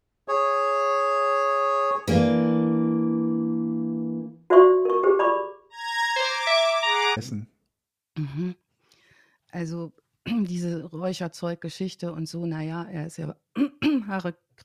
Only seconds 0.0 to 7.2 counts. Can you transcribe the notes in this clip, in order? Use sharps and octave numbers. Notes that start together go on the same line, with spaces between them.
G#4 C#5
E3 A#3 D4
F#4 C5 D5 E5 C6 C#6
A#4 C#6
G4 G#4 C5
D5 B5 C#6 D6
A#5 G#6
C5 D6
E5
G#4 F#5 A#5 D6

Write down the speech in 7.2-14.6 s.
Essen. Mhm. Also diese Räucherzeuggeschichte und so, naja, er ist ja Hare,